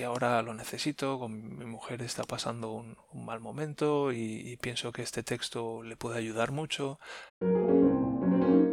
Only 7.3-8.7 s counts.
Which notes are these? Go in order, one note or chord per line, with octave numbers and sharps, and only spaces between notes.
F#3 A#4
G#4
A#3
C#4
C2 C4
A#2
F#3 C#4
C4
A#3 C#4
D#4